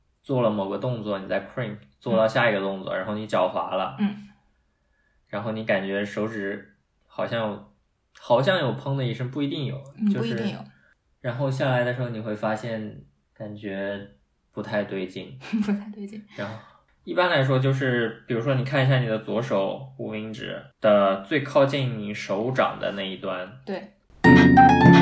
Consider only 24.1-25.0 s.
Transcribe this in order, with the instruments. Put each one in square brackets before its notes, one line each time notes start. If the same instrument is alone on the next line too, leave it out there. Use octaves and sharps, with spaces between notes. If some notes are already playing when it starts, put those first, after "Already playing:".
[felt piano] F2 C#3 F#3 B3 [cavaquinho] A#5
[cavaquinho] G5
G#5
[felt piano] C#3 F3 [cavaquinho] A5